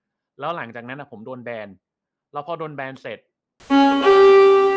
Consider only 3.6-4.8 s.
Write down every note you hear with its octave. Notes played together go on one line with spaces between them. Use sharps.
C#4
G4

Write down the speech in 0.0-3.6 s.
แล้วหลังจากนั้นอะผมโดนแบนแล้วพอโดนแบนเสร็จ